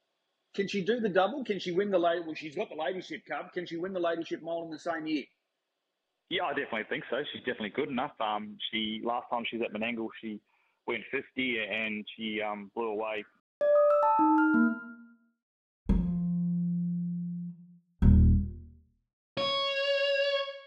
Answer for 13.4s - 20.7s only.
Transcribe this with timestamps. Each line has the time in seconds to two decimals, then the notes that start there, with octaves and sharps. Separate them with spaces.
13.61 D5
13.75 D#6
13.90 E6
14.03 A5
14.19 D#4
14.38 F6
14.54 A#3
15.89 F3
18.02 D#1
19.38 C#5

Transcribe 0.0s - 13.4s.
Can she do the double? Can she win the lady? Well, she's got the Ladyship Cup. Can she win the Ladyship Mile in the same year? Yeah, I definitely think so. She's definitely good enough. Um, she last time she was at Menangle, she went 50 and she um, blew away